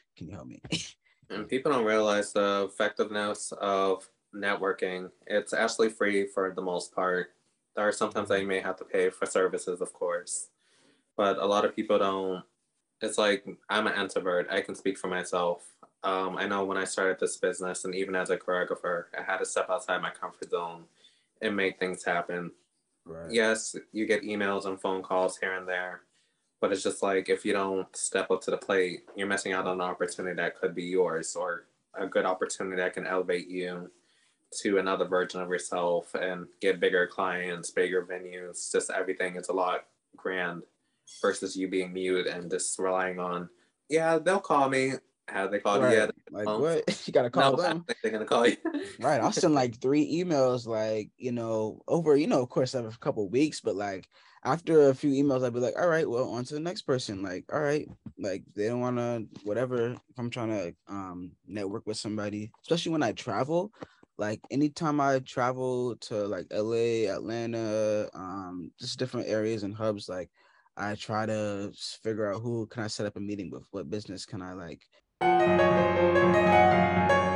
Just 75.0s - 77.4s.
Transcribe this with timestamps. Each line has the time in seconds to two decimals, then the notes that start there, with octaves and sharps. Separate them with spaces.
75.21 F3 F#5
75.40 D#5
75.46 F#2
75.59 C#5
75.70 F#2
75.77 C5
75.96 F3 C5
76.15 C#5
76.22 F#2
76.34 D#5
76.46 F#2 G#5
76.52 F#5
76.71 F#2 F5
76.96 F#2
77.09 C#5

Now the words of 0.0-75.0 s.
Can you help me? And people don't realize the effectiveness of networking. It's actually free for the most part. There are sometimes that you may have to pay for services of course but a lot of people don't. It's like i'm an introvert. I can speak for myself. Um, i know when i started this business and even as a choreographer i had to step outside my comfort zone and make things happen. Right. Yes, you get emails and phone calls here and there, but it's just like if you don't step up to the plate, you're missing out on an opportunity that could be yours or a good opportunity that can elevate you to another version of yourself and get bigger clients, bigger venues, just everything. It's a lot grand versus you being mute and just relying on, yeah, they'll call me. How they call right. you? Yeah, like um, what? You gotta call no, them. They're gonna call you. right. I'll send like three emails, like you know, over you know, of course, a couple weeks, but like after a few emails, I'd be like, all right, well, on to the next person. Like, all right, like they don't want to, whatever. If I'm trying to um network with somebody, especially when I travel, like anytime I travel to like LA, Atlanta, um, just different areas and hubs, like I try to figure out who can I set up a meeting with, what business can I like